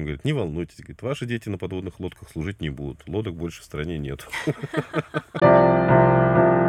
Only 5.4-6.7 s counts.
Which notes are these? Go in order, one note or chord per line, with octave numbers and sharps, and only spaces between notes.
C2 C3 F3 D5
C2 C3 F3
C2 C3 F3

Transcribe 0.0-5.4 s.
говорит, не волнуйтесь, говорит, ваши дети на подводных лодках служить не будут, лодок больше в стране нет.